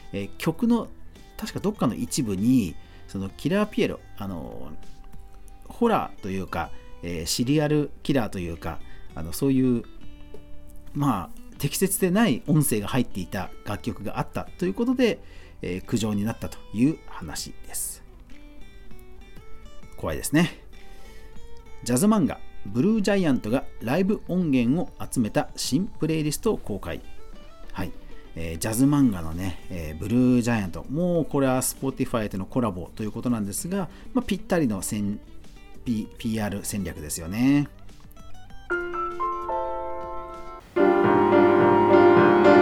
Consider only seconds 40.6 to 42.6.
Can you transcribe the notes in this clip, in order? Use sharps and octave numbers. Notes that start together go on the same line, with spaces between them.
G3 D4 F4
G#2
G3 D4 F4
G#2
G3 D4 F4
G#2
G3 D4 F4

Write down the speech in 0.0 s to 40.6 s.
え曲の確かどっかの一部にそのキラーピエロあのホラーというか、えー、シリアルキラーというかあのそういうまあ適切でない音声が入っていた楽曲があったということで、えー、苦情になったという話です。怖いですね。ジャズ漫画ブルージャイアントがライブ音源を集めた新プレイリストを公開。えー、ジャズ漫画のね、えー、ブルージャイアント。もうこれは Spotify とのコラボということなんですが、まあ、ぴったりの PR 戦略ですよね。